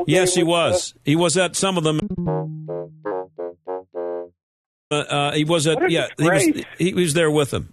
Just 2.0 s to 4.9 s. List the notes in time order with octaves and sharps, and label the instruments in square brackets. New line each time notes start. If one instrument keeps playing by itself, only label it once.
[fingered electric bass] G#3
F#3
F3
[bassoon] F#2 [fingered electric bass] D#3
[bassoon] F2
G#2
F#2
F2
F#2
F2